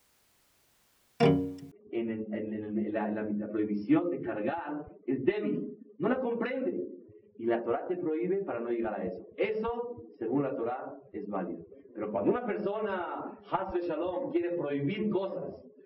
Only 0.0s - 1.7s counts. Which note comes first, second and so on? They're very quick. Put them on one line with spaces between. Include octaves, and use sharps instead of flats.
A#3 G3 F#2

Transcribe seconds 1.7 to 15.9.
en, la, prohibición de cargar es débil, no la comprende. Y la Torah te prohíbe para no llegar a eso. Eso, según la Torah, es válido. Pero cuando una persona, Hasbe Shalom, quiere prohibir cosas